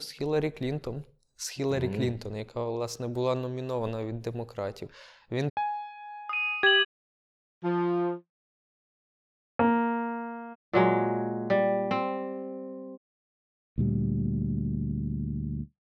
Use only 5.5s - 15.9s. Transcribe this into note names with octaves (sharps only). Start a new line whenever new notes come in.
G#5
D#6 D#7
G4 G#6 F#7
F3
A#3
A#2 F#3 G#3
G3
C4
D2 A#2 G3